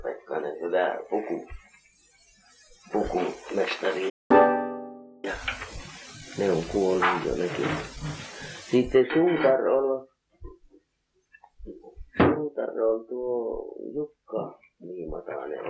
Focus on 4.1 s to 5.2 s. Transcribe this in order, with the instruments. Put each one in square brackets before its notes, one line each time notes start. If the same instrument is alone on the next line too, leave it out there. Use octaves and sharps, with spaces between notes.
[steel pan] B3 D4 G4 G#4 D5 A5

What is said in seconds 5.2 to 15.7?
ja ne on kuollut jo nekin. Sitten suutar on, suutar on tuo Jukka Niimatainen